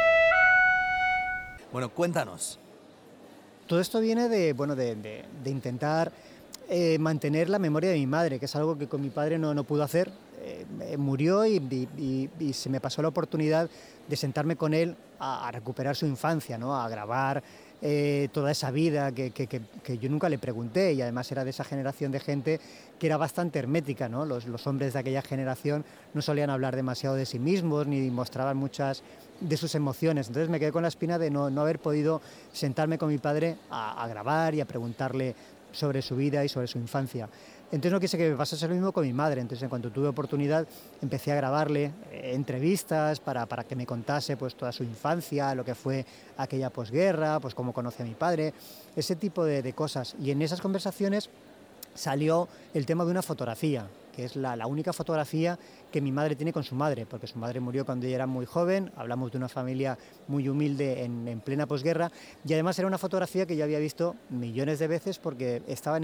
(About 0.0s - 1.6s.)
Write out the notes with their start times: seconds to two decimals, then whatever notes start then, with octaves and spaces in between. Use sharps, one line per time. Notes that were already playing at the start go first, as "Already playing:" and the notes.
Already playing: E5
0.32 F#5